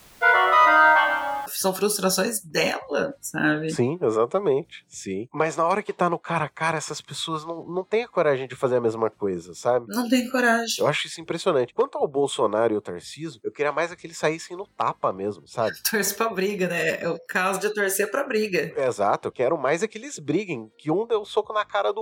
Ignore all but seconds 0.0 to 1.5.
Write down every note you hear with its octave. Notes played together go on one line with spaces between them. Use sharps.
A#4 B4 F5
F#4 D5 E5
D#5 B5 D#6
D#4 F5
D5 G5 A5 C#6
C#4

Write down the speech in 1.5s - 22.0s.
São frustrações dela, sabe? Sim, exatamente. Sim. Mas na hora que tá no cara a cara, essas pessoas não, não têm a coragem de fazer a mesma coisa, sabe? Não tem coragem. Eu acho isso impressionante. Quanto ao Bolsonaro e o Tarciso, eu queria mais é que eles saíssem no tapa mesmo, sabe? Torce pra briga, né? É o caso de torcer pra briga. Exato. Eu quero mais é que eles briguem, que um dê um soco na cara do